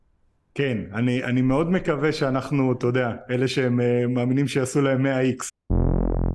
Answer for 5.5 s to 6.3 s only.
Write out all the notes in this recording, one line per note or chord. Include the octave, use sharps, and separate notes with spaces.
F1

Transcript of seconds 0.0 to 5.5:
כן, אני, אני מאוד מקווה שאנחנו, אתה יודע, אלה שהם אה, מאמינים שיעשו להם 100x,